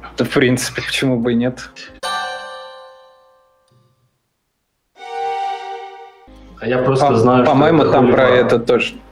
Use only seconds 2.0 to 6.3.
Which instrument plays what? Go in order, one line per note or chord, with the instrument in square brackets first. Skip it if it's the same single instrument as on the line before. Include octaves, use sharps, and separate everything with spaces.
[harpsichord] C5 D5 F#5 G5 A5
[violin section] G4 A#4 F#5